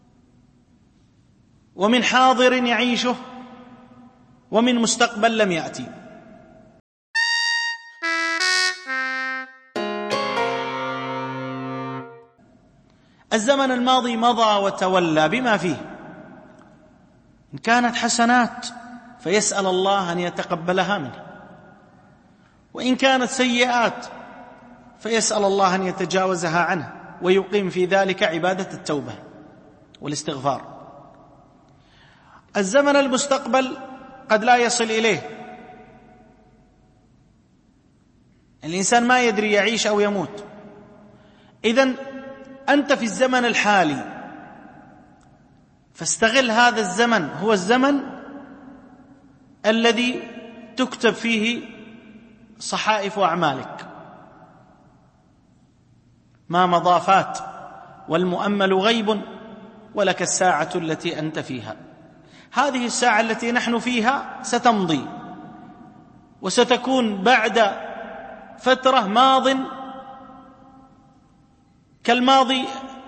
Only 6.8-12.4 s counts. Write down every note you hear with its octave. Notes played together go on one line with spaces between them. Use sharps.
A#5
E4
F#4
C4
G#3 F4
C3 C5 C#5 G#5
A#4 F5 A#5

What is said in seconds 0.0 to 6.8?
ومن حاضر يعيشه ومن مستقبل لم يأتي.